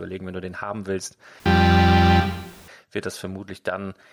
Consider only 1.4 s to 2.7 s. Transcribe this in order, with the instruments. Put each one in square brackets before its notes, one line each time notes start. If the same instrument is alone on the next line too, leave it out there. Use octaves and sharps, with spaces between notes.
[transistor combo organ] F2 G3